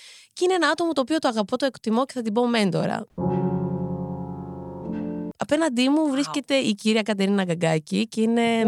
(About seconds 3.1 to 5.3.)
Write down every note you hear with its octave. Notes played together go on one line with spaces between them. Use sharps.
F2 C#3 F#3
F3 A3 D4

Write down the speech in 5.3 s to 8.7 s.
Απέναντί μου βρίσκεται η κυρία Κατερίνα Γκαγκάκη και είναι Wow.